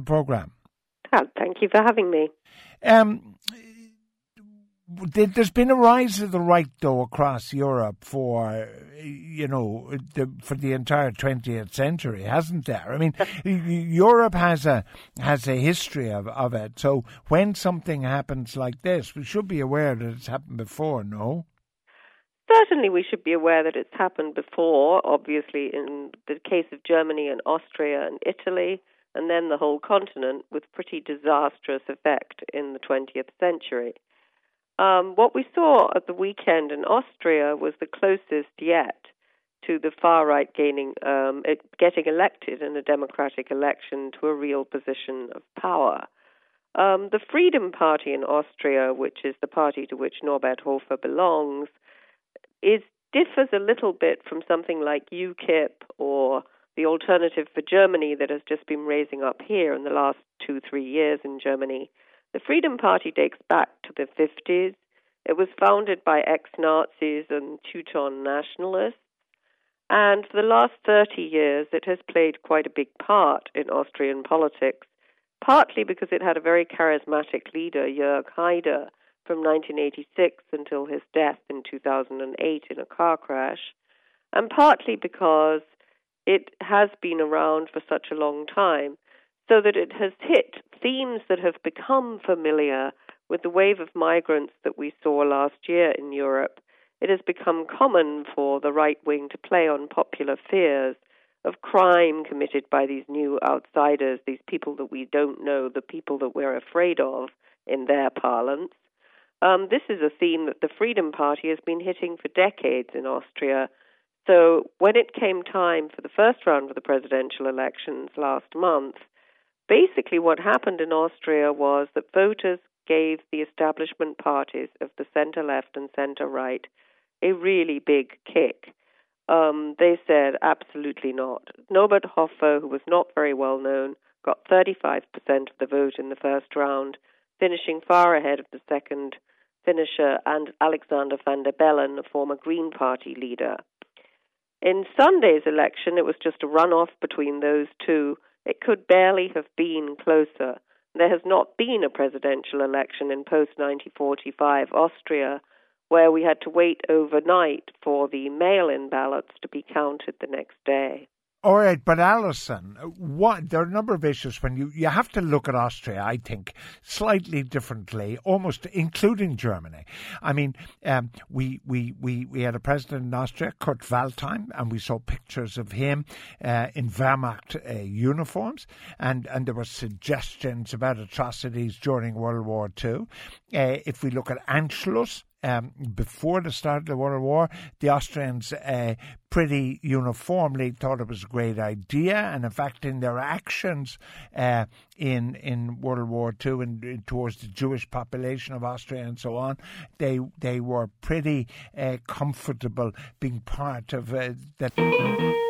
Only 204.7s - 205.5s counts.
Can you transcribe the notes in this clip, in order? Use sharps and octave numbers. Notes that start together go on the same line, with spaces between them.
E2 A#4
B4
C3 F3 G#3 A#4
E2 A#4